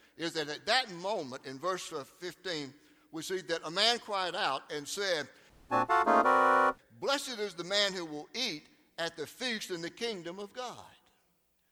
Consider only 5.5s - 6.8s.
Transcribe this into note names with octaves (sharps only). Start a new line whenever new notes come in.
A#2 C4 D4 F#4 G#5 A5
F4 F#4 A4 F5 F#5 A5
A3 A#3 C#4 D#4 F4 G#4
C4 F#4 A#4 B4 D5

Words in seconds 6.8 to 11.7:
Blessed is the man who will eat at the feast in the kingdom of God.